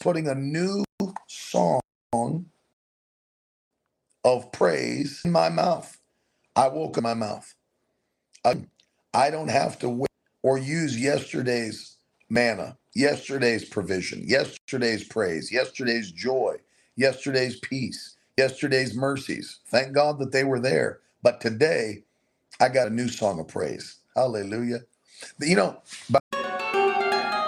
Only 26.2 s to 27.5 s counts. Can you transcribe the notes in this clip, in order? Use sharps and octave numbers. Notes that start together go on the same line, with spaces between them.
C#5
F#5
A4
G4
F#5
F5
G#5
D#5